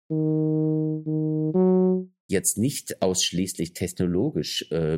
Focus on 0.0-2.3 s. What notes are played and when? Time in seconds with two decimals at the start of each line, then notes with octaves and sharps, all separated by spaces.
0.11 D#3
1.06 D#3
1.54 F#3